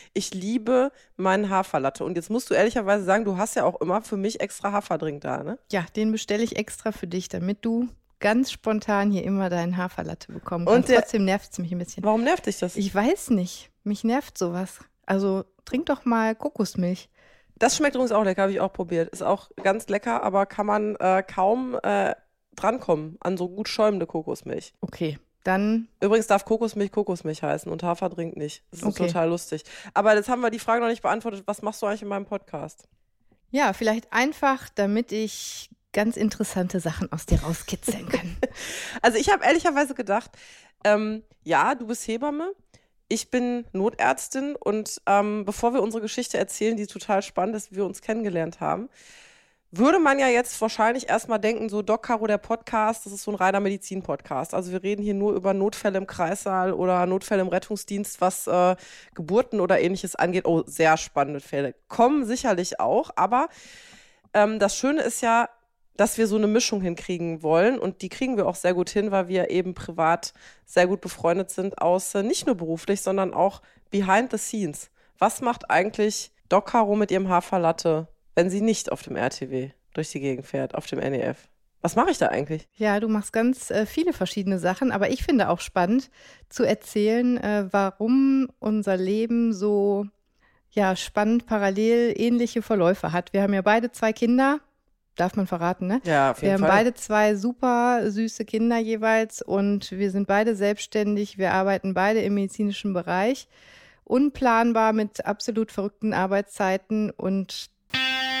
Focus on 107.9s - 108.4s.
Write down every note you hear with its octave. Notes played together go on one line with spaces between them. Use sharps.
C4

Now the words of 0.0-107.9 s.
Ich liebe meinen Haferlatte. Und jetzt musst du ehrlicherweise sagen, du hast ja auch immer für mich extra Haferdrink da, ne? Ja, den bestelle ich extra für dich, damit du ganz spontan hier immer deinen Haferlatte bekommen Und kannst. der- Trotzdem nervt es mich ein bisschen. Warum nervt dich das? Ich weiß nicht. Mich nervt sowas. Also trink doch mal Kokosmilch. Das schmeckt übrigens auch lecker, habe ich auch probiert. Ist auch ganz lecker, aber kann man äh, kaum äh, drankommen an so gut schäumende Kokosmilch. Okay, dann Übrigens darf Kokosmilch Kokosmilch heißen und Haferdrink nicht. Das ist Okay. total lustig. Aber jetzt haben wir die Frage noch nicht beantwortet. Was machst du eigentlich in meinem Podcast? ja, vielleicht einfach, damit ich ganz interessante Sachen aus dir rauskitzeln kann. Also ich habe ehrlicherweise gedacht, ähm, ja, du bist Hebamme. Ich bin Notärztin und ähm, bevor wir unsere Geschichte erzählen, die total spannend ist, wie wir uns kennengelernt haben, würde man ja jetzt wahrscheinlich erstmal denken, so Doc Caro, der Podcast, das ist so ein reiner Medizin-Podcast. Also wir reden hier nur über Notfälle im Kreissaal oder Notfälle im Rettungsdienst, was äh, Geburten oder ähnliches angeht. Oh, sehr spannende Fälle. Kommen sicherlich auch, aber ähm, das Schöne ist ja, dass wir so eine Mischung hinkriegen wollen und die kriegen wir auch sehr gut hin, weil wir eben privat sehr gut befreundet sind, aus nicht nur beruflich, sondern auch behind the scenes. Was macht eigentlich Doc Caro mit ihrem Haferlatte, wenn sie nicht auf dem RTW durch die Gegend fährt, auf dem NEF? Was mache ich da eigentlich? Ja, du machst ganz äh, viele verschiedene Sachen, aber ich finde auch spannend zu erzählen, äh, warum unser Leben so ja spannend parallel ähnliche Verläufe hat. Wir haben ja beide zwei Kinder, darf man verraten, ne? Ja, auf Wir haben beide zwei super süße Kinder jeweils und wir sind beide selbstständig. Wir arbeiten beide im medizinischen Bereich. Unplanbar mit absolut verrückten Arbeitszeiten und